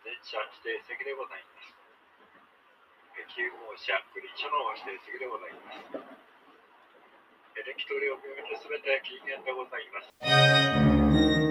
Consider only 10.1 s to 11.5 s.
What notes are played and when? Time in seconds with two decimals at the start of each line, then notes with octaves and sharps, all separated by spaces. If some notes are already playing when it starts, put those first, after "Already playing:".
10.24 C#3 D#5 F#5 D#6 G6 A#6
10.74 D2 C#3
11.08 D#3 A#6